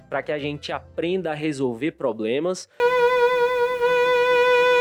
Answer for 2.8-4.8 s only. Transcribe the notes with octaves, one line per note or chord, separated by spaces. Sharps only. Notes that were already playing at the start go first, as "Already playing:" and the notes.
Already playing: B4
B4